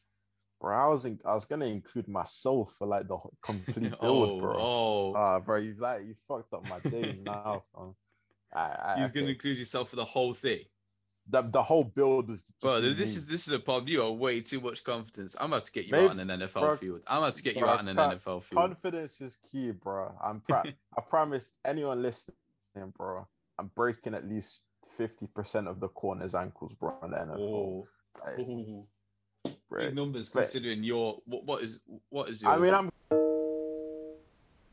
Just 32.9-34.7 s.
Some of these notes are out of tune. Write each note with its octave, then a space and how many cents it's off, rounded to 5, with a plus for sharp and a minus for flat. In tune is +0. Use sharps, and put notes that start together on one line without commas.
D#4 +25 A#4 +0 D#5 +0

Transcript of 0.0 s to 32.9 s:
Bro, I was in, I was gonna include myself for like the complete build, oh, bro. oh, Ah, bro, you like you fucked up my day now. Um, I, I, he's gonna okay. include yourself for the whole thing. the the whole build was. Bro, this is this is a problem. You are way too much confidence. I'm about to get you Maybe- out in an NFL bro, field. I'm about to get you out in an NFL field. confidence is key, bro. I'm pro- I promised anyone listening, bro. I'm breaking at least fifty percent of the corners' ankles, bro. In the NFL. Oh, Like, big numbers But- considering your what what is what is your I mean, I'm-